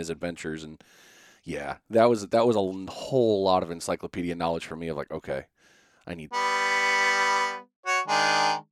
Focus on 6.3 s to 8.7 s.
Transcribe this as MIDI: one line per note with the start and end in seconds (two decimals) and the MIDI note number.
6.34 7.58 55
6.34 7.58 59
7.86 7.99 66
7.86 7.99 73
8.08 8.52 51
8.08 8.52 56
8.08 8.52 62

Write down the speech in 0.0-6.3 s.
his adventures. And yeah, that was that was a whole lot of encyclopedia knowledge for me. Of like, okay, I need